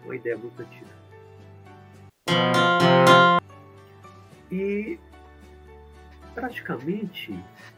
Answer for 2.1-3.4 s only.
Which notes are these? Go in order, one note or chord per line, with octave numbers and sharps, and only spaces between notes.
B2 F3
F4
C3 F3
F4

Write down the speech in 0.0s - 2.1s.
uma ideia muito antiga.